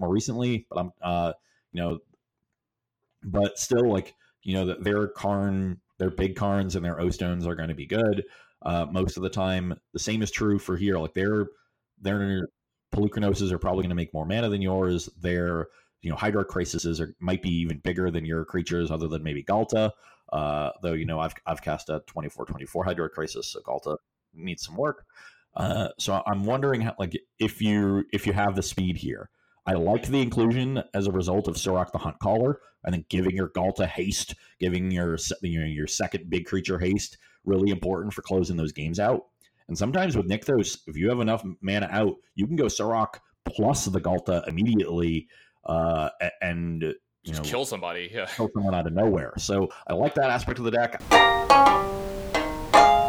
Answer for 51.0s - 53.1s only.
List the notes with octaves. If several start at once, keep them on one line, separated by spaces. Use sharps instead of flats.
G4 A#4 F5 A#5
C#4
G3
D#3
G#3 D5 F5